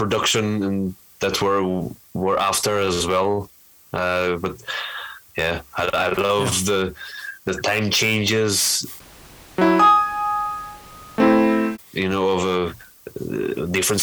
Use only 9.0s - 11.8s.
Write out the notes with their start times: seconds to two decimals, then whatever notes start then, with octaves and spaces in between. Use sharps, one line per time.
9.58 F#3 E4
9.79 G#5 D#6
11.18 A3 C4 E4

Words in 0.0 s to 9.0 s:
production and that's where we're after as well. Uh, but yeah, I, I love the the time changes,